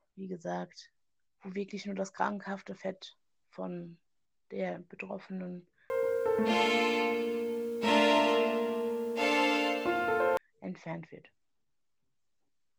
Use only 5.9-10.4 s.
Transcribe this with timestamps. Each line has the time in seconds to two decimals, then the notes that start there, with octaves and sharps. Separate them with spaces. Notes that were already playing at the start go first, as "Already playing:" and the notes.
Already playing: A#4 C5
6.03 A#4
6.26 A4
6.38 A3
6.47 A#3 D4 F4 A4
7.83 A3 D4 F4 A#4 E5
8.17 A#3
9.18 D4 A4 C5 F5 A5
9.86 F4
10.08 A4
10.20 C5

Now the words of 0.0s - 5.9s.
wie gesagt, wo wirklich nur das krankhafte Fett von der Betroffenen